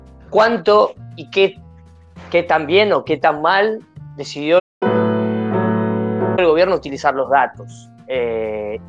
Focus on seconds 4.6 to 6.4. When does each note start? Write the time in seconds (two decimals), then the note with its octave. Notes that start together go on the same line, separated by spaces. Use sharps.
4.82 A2 F#3 B4
5.51 A2 F#3
6.21 A2 F#3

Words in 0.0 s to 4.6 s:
cuánto y qué, qué tan bien o qué tan mal decidió